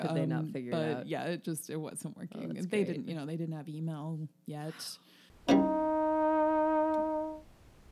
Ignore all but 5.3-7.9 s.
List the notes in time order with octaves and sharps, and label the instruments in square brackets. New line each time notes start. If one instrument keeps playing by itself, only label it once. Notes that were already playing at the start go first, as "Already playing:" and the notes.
[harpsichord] C#3 E3 G3 [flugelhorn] D#4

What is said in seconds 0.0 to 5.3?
Could they not um, figure it out? Yeah, it just it wasn't working. And they didn't. You know, they didn't have email yet.